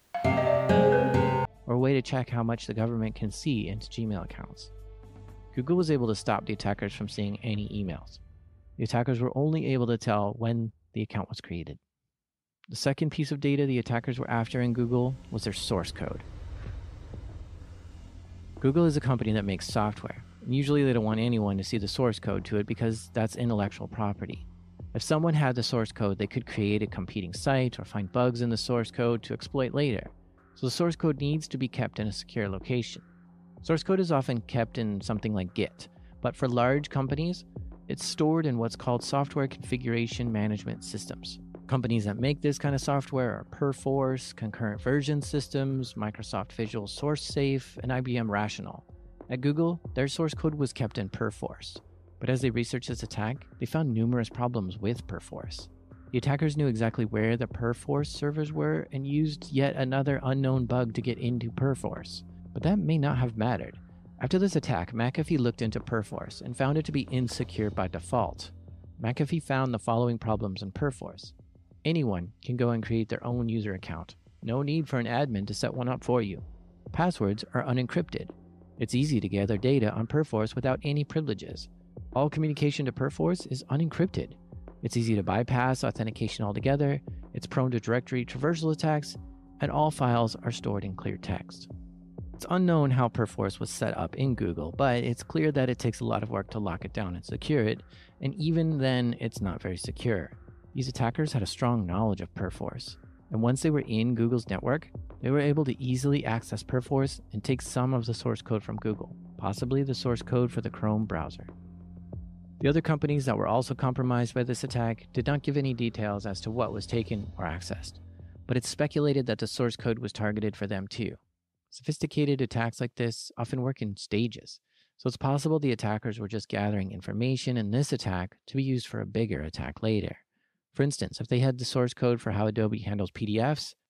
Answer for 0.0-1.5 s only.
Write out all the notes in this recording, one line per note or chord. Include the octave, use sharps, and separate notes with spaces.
F5
C3 E5
D#5
D5
G#3 C5
B4
C3